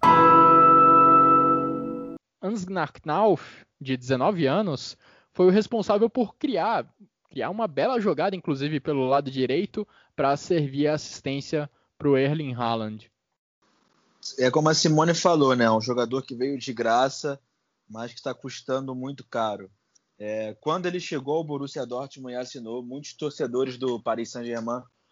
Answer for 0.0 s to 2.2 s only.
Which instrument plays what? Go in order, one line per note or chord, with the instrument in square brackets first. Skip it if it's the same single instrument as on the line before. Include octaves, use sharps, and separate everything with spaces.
[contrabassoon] F#1 [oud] E3 [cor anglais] E5 [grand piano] B5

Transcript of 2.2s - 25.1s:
Ansgar Knauf, de 19 anos, foi o responsável por criar, criar uma bela jogada, inclusive pelo lado direito, para servir a assistência para o Erling Haaland. É como a Simone falou, né? Um jogador que veio de graça, mas que está custando muito caro. É, quando ele chegou ao Borussia Dortmund e assinou, muitos torcedores do Paris Saint-Germain